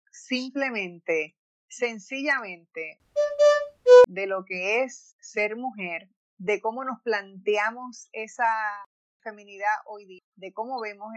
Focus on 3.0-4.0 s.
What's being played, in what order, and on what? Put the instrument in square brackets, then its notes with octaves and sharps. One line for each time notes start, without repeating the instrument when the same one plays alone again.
[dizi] D5
D5
B4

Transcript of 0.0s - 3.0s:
simplemente, sencillamente